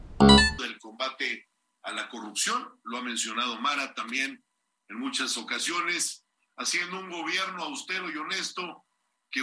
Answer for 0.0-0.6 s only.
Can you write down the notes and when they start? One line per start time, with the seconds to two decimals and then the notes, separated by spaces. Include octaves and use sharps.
0.21 C#2
0.29 B5
0.38 A5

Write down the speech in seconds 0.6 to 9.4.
del combate a la corrupción, lo ha mencionado Mara también en muchas ocasiones, haciendo un gobierno austero y honesto que